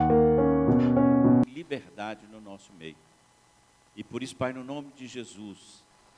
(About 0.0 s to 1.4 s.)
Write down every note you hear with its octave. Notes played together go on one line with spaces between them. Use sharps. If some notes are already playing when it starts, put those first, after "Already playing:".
Already playing: D#2 F#5
A#3
C#4
B2
C#4
B2